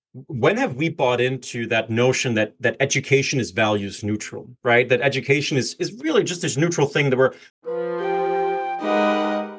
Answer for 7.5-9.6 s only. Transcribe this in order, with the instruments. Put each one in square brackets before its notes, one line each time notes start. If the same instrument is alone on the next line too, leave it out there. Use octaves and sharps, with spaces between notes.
[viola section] F3 [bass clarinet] B4
[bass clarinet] G4 [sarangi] G5
[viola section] G#3 A#4 B4 [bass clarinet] D#4 [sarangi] G4 [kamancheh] D#5 F#5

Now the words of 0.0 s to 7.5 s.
when have we bought into that notion that that education is values neutral, right? That education is is really just this neutral thing that we're